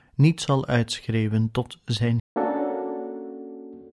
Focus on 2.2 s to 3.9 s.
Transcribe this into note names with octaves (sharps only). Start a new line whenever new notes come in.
A#3 C#4 D4 F#4 A4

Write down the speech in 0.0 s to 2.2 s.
niet zal uitschreeuwen tot zijn